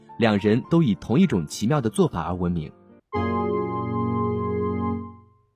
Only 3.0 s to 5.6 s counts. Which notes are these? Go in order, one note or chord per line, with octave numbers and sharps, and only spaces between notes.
F#2 A#2 G#4 C6